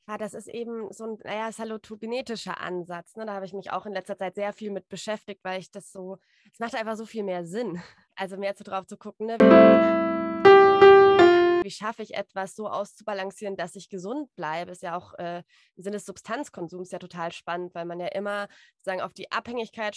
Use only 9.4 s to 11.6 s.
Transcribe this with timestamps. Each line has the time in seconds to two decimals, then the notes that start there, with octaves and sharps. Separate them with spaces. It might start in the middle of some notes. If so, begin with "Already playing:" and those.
Already playing: G3 A3 C4
9.51 E4
10.45 G4
10.81 G4
11.19 F4